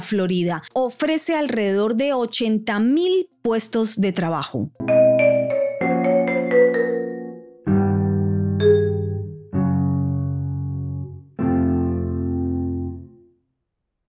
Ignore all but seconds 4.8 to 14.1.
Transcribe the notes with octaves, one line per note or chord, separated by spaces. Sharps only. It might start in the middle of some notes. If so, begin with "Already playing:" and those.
Already playing: B2 G#3 C4 E4
D#5
D5
C#5
F3 A#3 C#4 F#4 C5
C#5
C5
B4
A#4
G2 D#3 G3
G#4
F#2 C#3 F#3
F2 C3 F3 A3 C4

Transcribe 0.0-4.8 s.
Florida. Ofrece alrededor de 80 mil puestos de trabajo.